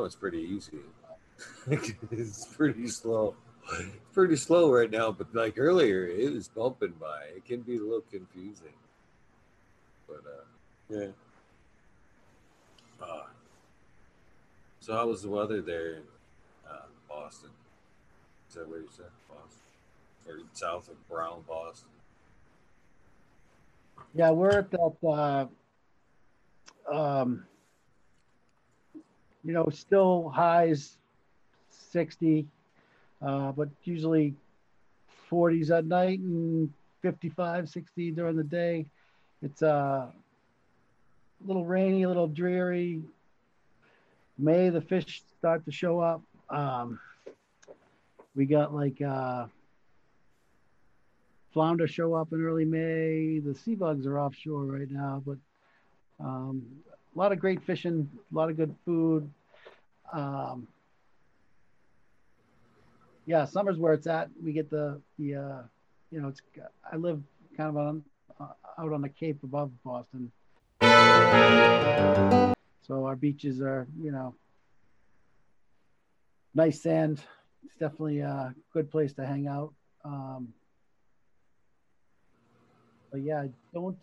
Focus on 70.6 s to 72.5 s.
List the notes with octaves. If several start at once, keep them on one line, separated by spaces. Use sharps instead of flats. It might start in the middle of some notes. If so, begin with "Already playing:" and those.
A#2 A4 B4
F3
F3
A#2 G#4 A#4
A#2
F3
D3
G2
G2
B3